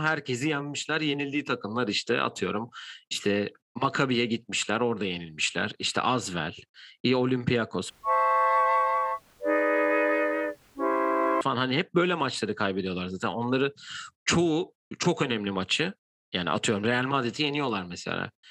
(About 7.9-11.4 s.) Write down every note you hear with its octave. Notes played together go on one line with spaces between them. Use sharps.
C5 E5 A5 C#6
D#4 G#4 B4 D5
C#4 E4 G4 C5